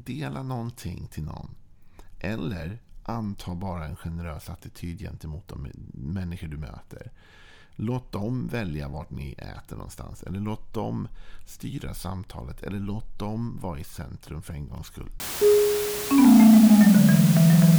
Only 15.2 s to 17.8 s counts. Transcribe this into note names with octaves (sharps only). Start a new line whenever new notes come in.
G#4
C#4
B3
A3
A3
G#3
G#3
F#3
D3
E3
E3
F#3
E3